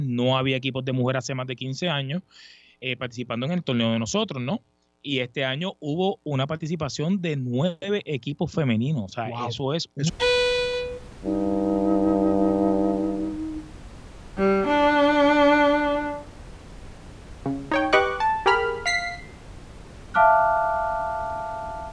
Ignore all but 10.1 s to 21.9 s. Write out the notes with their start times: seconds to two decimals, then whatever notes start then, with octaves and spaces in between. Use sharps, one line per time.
10.20 B4
11.25 G2 D#4
14.37 G3
14.67 D4
17.46 C#3
17.71 D#4 C#5 G5
17.93 G4 B4 D#5 C#6 D6 F#6
18.20 A5
18.46 G4 G#4 A#4 B5 F6
18.86 F5 B6 C7
20.14 E5 F5 A5 D6 F6 F#6